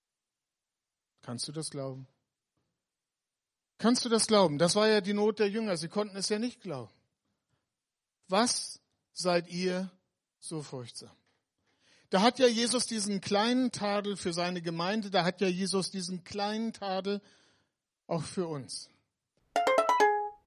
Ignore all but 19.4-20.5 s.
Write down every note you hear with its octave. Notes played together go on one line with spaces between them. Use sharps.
F5
C5
E5
B5
G#4